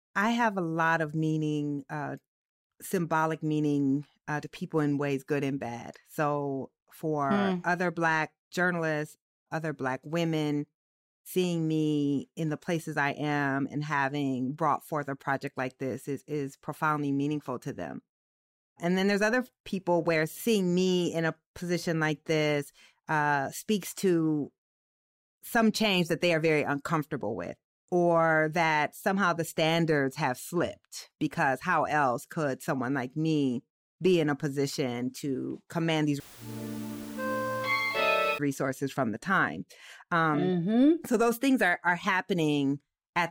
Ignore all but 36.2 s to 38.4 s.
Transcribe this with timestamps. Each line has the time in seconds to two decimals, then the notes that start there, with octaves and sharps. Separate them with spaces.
36.36 A#2 A3 D4
37.18 C5
37.64 A4 C#6 C7
37.95 F#3 D4 D#4 A4 A#4 E5 A5 D#6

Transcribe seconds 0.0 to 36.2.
I have a lot of meaning, uh, symbolic meaning uh, to people in ways good and bad. So for hmm. other Black journalists, other Black women, seeing me in the places I am and having brought forth a project like this is, is profoundly meaningful to them. And then there's other people where seeing me in a position like this uh, speaks to some change that they are very uncomfortable with, or that somehow the standards have slipped because how else could someone like me be in a position to command these